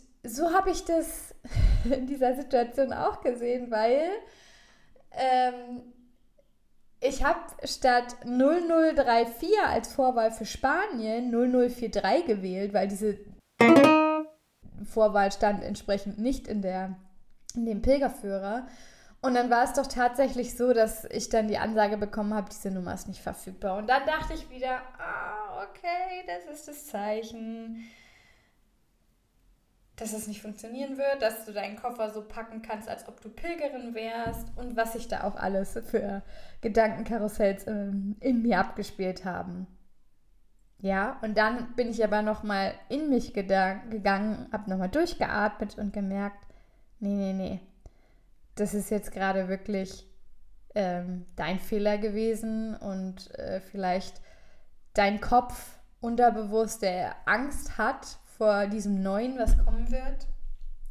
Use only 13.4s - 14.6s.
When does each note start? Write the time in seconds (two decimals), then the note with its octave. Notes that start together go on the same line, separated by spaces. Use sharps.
13.61 A#3
13.68 E4
13.76 C#4
13.84 D#4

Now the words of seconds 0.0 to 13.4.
so habe ich das in dieser Situation auch gesehen, weil ähm, ich habe statt 0034 als Vorwahl für Spanien 0043 gewählt, weil diese